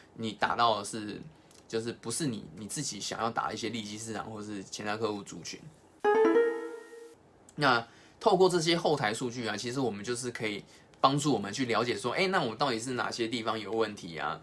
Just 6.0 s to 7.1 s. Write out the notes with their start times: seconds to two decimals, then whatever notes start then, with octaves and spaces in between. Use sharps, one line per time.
6.04 G#4
6.15 A4
6.25 E4
6.35 A#4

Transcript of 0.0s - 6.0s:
你打到的是就是不是你你自己想要打一些利基市场或是潜在客户族群。